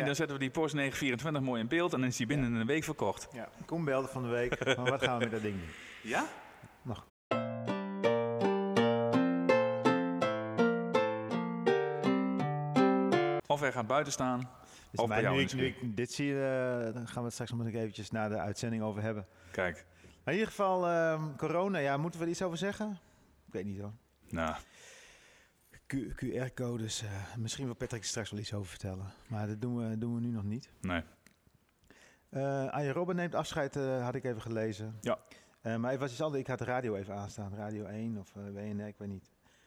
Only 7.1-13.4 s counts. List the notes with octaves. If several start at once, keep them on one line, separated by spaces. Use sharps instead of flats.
A#2 C5 E5
G3 D4
A#2 A#4 D5
G3 D4
A#2 A#4 D5
F3 C4
A#2 A4 C5
F3 C4 A4 C5
A2 C5 E5
F3 A#3 A#4 D5
A2 A4 C5
F3 A#3
D3 G4 A#4
G3 C4
D3
G3 C4
D3 F4